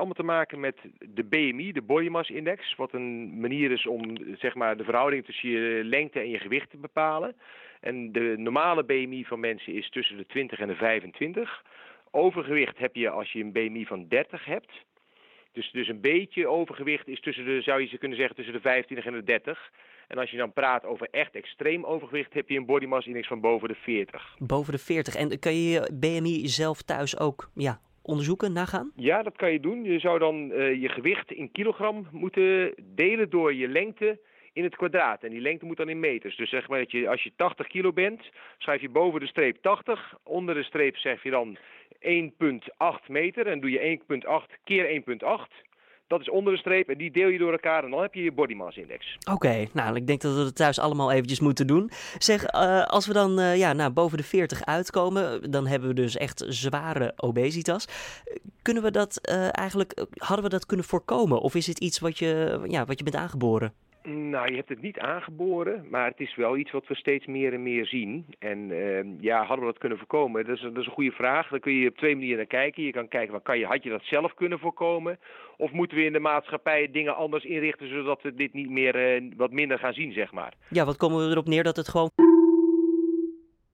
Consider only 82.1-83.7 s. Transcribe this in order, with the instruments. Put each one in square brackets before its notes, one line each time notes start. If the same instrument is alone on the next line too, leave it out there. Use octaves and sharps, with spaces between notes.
[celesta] E4 F4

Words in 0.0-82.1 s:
allemaal te maken met de BMI, de Body Mass Index, wat een manier is om zeg maar, de verhouding tussen je lengte en je gewicht te bepalen. En de normale BMI van mensen is tussen de 20 en de 25. Overgewicht heb je als je een BMI van 30 hebt. Dus, dus een beetje overgewicht is tussen de, zou je ze kunnen zeggen, tussen de 25 en de 30. En als je dan praat over echt extreem overgewicht, heb je een body mass index van boven de 40. Boven de 40. En kan je je BMI zelf thuis ook ja, onderzoeken, nagaan? Ja, dat kan je doen. Je zou dan uh, je gewicht in kilogram moeten delen door je lengte in het kwadraat. En die lengte moet dan in meters. Dus zeg maar dat je als je 80 kilo bent, schrijf je boven de streep 80. Onder de streep zeg je dan 1,8 meter. En doe je 1,8 keer 1,8. Dat is onder de streep en die deel je door elkaar en dan heb je je body mass index. Oké, nou ik denk dat we het thuis allemaal eventjes moeten doen. Zeg, uh, als we dan uh, ja, nou, boven de 40 uitkomen, dan hebben we dus echt zware obesitas. Kunnen we dat uh, eigenlijk, hadden we dat kunnen voorkomen? Of is het iets wat je, ja, wat je bent aangeboren? Nou, je hebt het niet aangeboren, maar het is wel iets wat we steeds meer en meer zien. En uh, ja, hadden we dat kunnen voorkomen? Dat is, dat is een goede vraag. Dan kun je op twee manieren naar kijken. Je kan kijken, kan je, had je dat zelf kunnen voorkomen? Of moeten we in de maatschappij dingen anders inrichten, zodat we dit niet meer uh, wat minder gaan zien, zeg maar? Ja, wat komen we erop neer dat het gewoon